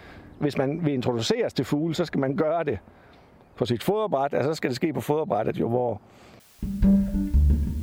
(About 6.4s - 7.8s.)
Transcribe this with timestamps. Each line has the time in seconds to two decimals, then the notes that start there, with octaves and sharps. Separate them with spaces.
6.63 G3
6.82 G3
7.14 D4
7.34 D2
7.50 D#2 E4
7.67 E2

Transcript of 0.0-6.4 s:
Hvis man vil introduceres til fugle, så skal man gøre det på sit foderbræt, altså så skal det ske på foderbrættet, jo, hvor,